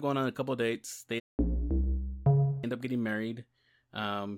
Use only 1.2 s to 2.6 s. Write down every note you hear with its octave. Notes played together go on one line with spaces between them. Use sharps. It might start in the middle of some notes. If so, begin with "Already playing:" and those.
A#1
C2
C#3